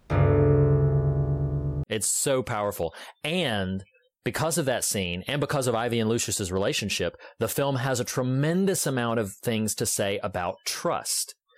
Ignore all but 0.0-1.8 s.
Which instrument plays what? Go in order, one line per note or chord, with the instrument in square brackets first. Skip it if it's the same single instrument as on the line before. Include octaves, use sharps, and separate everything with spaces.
[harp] G1 D2 G2 C#3